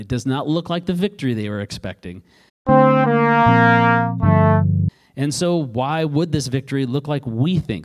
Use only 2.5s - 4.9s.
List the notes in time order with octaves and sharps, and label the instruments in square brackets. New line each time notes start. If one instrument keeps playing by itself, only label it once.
[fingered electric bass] D3 A3 D4 [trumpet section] C4
[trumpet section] A#3
[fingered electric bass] A#2 F3 C4
[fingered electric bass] G2 D3 F3 [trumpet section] A3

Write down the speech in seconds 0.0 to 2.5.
It does not look like the victory they were expecting.